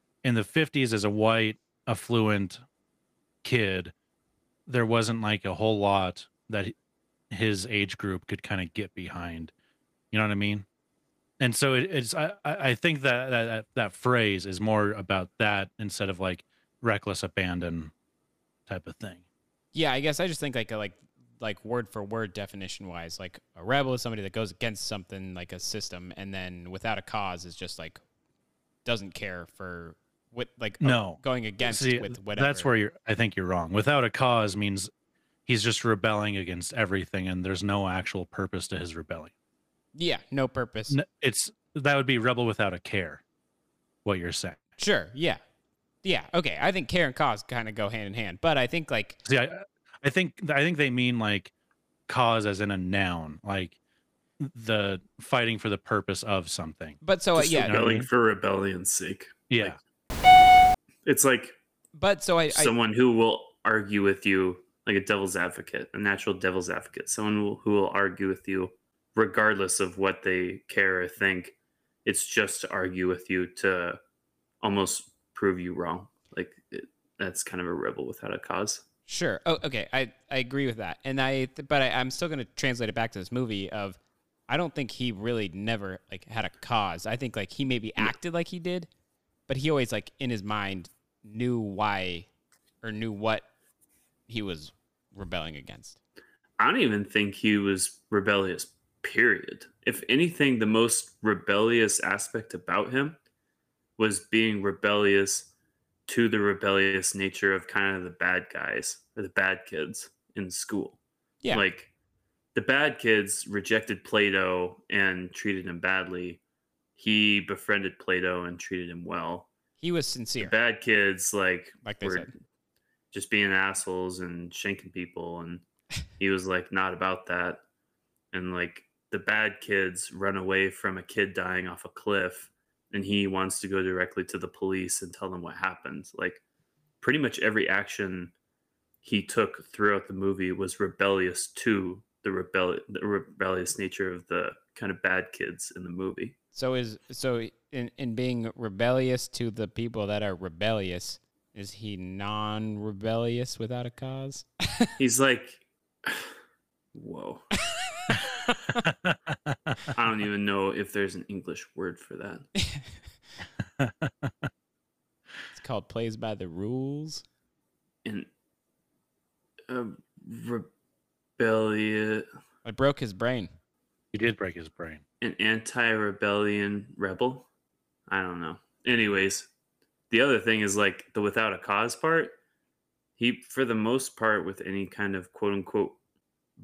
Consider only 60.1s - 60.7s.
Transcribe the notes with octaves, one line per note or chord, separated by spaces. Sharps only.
F#5